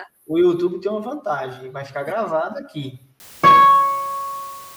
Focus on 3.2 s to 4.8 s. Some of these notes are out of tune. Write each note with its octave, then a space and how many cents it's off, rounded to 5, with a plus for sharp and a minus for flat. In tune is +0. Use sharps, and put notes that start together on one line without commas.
C#5 +0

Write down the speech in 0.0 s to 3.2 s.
o YouTube tem uma vantagem, vai ficar gravado aqui.